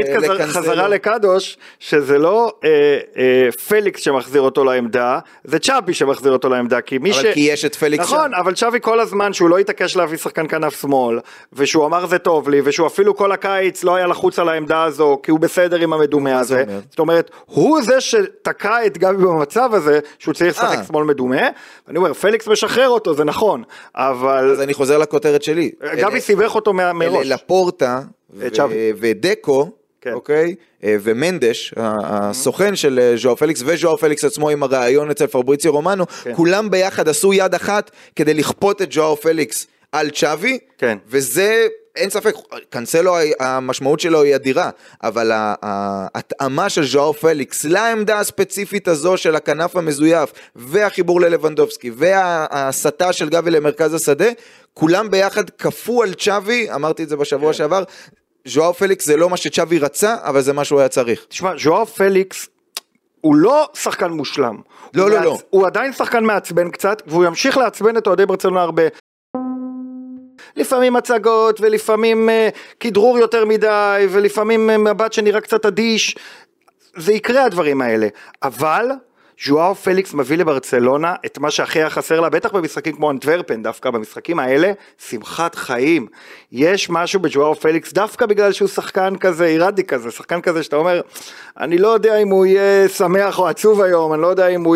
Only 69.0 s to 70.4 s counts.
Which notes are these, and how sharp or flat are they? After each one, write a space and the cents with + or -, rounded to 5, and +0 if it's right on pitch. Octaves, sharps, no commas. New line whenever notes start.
C4 -40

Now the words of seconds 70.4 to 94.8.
לפעמים הצגות, ולפעמים אה, כדרור יותר מדי, ולפעמים אה, מבט שנראה קצת אדיש. זה יקרה הדברים האלה. אבל... ז'ואר פליקס מביא לברצלונה את מה שהכי היה חסר לה, בטח במשחקים כמו אנטוורפן, דווקא במשחקים האלה, שמחת חיים. יש משהו בז'ואר פליקס, דווקא בגלל שהוא שחקן כזה אירדי כזה, שחקן כזה שאתה אומר, אני לא יודע אם הוא יהיה שמח או עצוב היום, אני לא יודע אם הוא